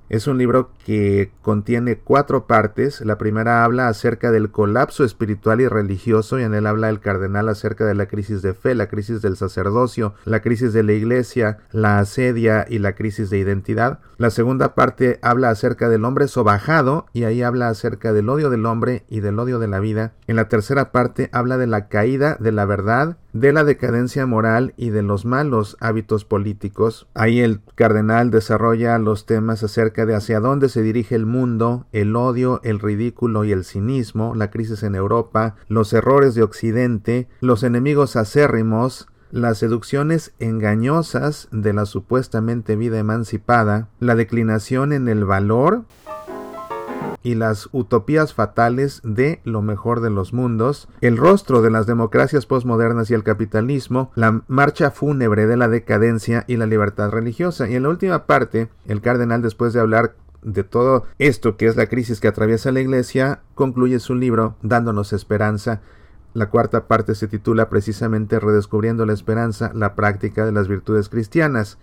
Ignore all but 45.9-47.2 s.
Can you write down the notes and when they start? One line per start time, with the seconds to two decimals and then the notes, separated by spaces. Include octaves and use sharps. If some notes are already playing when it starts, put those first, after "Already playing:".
46.07 D#5 A5 D6
46.27 G#3 C4 E4 F#4
46.53 E5 C6
46.70 F4 A4 C#5 A#5 D6
46.88 G#3 B3 C4 F4
47.01 E2 G#2 B2 G3 G#4 A#4